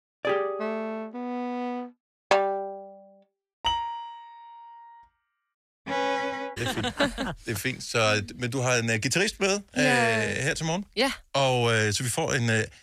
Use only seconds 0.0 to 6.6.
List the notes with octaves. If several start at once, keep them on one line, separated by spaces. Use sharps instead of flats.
G4 G#4 D5
A3
B3
G3
A#5 F#7
C#4 B4